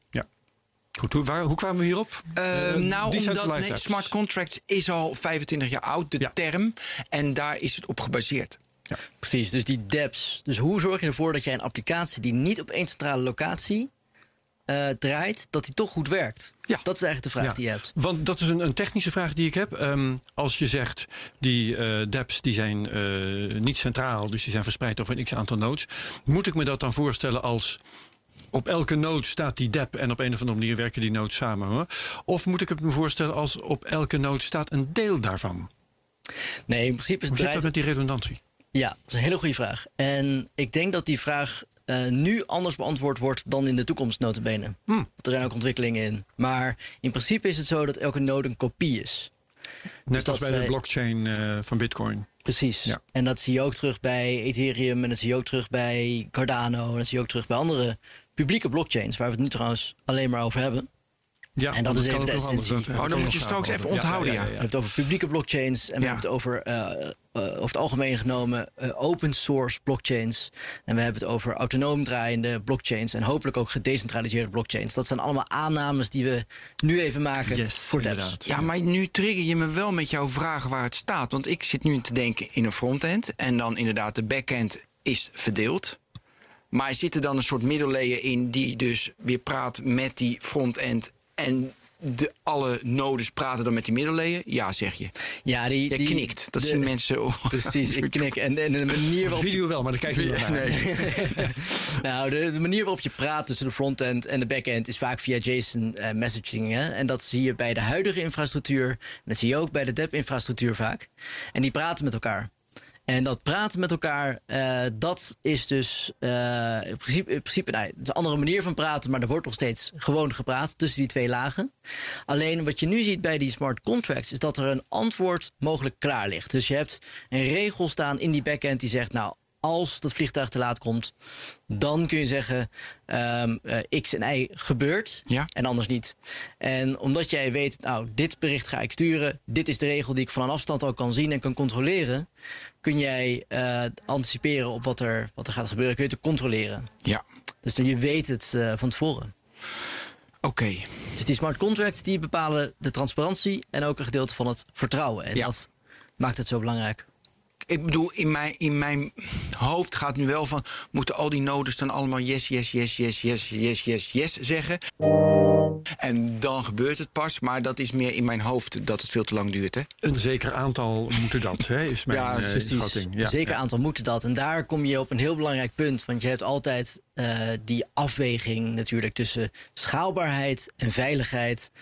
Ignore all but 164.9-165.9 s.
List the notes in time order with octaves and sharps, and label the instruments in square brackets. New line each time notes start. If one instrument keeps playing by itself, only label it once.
[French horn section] G2 [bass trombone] D#3 [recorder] D#5